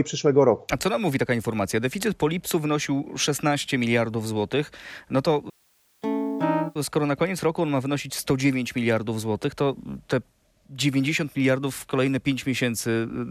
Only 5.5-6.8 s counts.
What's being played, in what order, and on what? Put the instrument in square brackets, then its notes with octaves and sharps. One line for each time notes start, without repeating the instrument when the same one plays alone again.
[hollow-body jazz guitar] A3 [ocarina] C#4
[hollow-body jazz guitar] E3 D4 [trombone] D#4